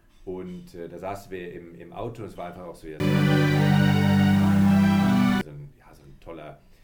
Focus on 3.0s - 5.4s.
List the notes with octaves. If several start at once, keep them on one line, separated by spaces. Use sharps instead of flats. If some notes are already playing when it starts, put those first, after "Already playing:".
Already playing: G2 D3 F#3 B4 D5
G5 B5
G2 D3 G3 F#5 A#5
G2 E3 G3
E5 G5
B2 G3 D5 F#5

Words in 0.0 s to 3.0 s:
Und äh, da saßen wir im, im Auto und es war einfach auch so wieder